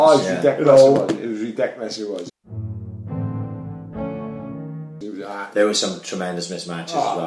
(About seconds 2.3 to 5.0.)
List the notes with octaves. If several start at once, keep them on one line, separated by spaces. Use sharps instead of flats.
F#2 A2
A1 G#2 D3 E3 C4
D3
D3 F3 A3 C#4
D#3